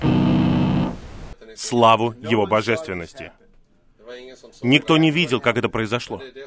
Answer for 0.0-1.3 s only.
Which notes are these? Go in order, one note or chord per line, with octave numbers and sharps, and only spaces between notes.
F#1 C#2 B2 D#3